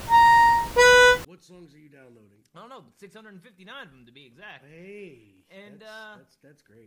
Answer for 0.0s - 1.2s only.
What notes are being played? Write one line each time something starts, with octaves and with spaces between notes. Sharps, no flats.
A#5
B4